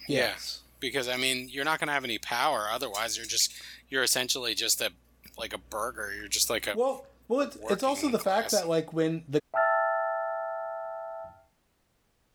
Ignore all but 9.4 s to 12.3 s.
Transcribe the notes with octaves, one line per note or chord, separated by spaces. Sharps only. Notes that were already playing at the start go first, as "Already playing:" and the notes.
E5 G5 A5 E6 F6 A6